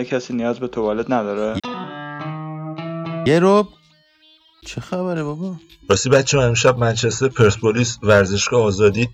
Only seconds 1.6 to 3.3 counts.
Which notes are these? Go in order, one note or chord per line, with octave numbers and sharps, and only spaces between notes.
B3
F#3
D3
D#3
E3
E3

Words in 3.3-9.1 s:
یه رو؟ چه خبره بابا؟ راستی بچه امشب منچستر پرسپولیس ورزشگاه آزادی